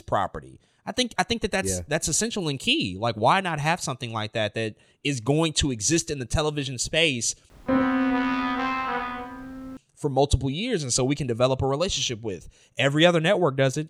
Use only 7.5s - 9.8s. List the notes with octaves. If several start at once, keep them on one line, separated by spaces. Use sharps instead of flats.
B3 C4
B3
C4
B3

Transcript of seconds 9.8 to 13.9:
for multiple years and so we can develop a relationship with. Every other network does it.